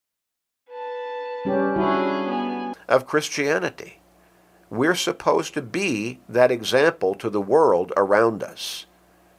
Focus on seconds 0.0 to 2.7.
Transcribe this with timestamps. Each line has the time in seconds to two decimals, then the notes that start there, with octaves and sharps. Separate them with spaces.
0.70 B4 A5
1.45 G3 C#4 G4
1.76 G3 C#4 D4 E4 F#4 G#4
2.26 B3 G#5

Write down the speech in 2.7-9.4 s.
of Christianity. We're supposed to be that example to the world around us.